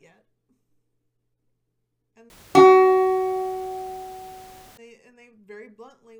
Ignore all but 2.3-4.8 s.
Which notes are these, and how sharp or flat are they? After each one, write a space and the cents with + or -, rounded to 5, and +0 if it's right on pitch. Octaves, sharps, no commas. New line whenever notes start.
F#4 +25